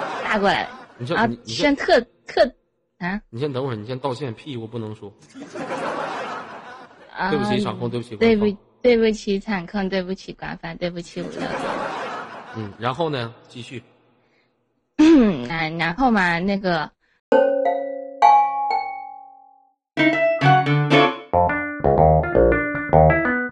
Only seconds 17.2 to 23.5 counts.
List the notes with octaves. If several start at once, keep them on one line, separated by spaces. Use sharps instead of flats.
C#4 C5 C#5
F5
F5 G#5 C#6
G5
D#4 E4
E5
C#3 F#3 F#5
D3
C4 D4 E4 F4 A4 C#5
F2
D4
C#2
D#2
F4
A#1
D4
D4
D#2
E4
B3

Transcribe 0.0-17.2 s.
大过来了，你先啊你，先先特特啊你先等会儿，你先道歉，屁股不能说。啊，对不起场控对不起对不对不起场控，对不起官方，对不起五六嗯，然后呢，继续。零。然后嘛，那个